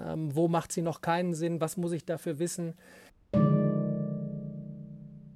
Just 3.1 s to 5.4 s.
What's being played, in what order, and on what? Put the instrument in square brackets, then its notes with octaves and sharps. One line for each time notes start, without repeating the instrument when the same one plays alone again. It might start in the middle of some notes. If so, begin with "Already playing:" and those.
[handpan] D3 D#3 F3 G#3 D5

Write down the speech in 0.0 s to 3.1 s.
Ähm, wo macht sie noch keinen Sinn? Was muss ich dafür wissen?